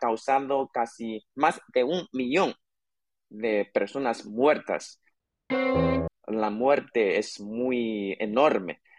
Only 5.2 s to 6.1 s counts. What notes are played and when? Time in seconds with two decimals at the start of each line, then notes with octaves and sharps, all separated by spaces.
5.51 C4 B4 C#5 F#5
5.74 E2 B3 G4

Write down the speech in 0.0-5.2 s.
causado casi más de un millón de personas muertas.